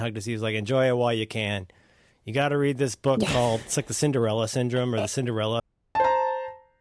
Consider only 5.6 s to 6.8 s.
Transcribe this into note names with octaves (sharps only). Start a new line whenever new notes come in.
C5 A5 A#5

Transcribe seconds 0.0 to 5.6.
hugged us, he was like, "Enjoy it while you can." You got to read this book called it's like the Cinderella syndrome or the Cinderella